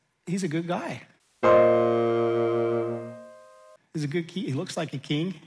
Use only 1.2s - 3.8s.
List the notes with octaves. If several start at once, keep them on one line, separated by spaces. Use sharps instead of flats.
A#2 C5 D#5 C6